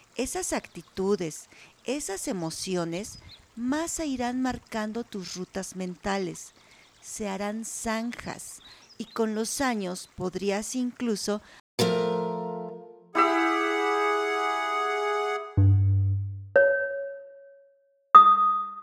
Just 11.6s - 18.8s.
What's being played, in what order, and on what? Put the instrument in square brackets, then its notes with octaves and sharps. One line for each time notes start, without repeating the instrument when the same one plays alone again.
[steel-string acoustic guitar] F3 A3 A#4 A#5
[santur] E4 G4 E5 [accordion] G#4 F#5
[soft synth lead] G2
[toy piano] C#5
D#6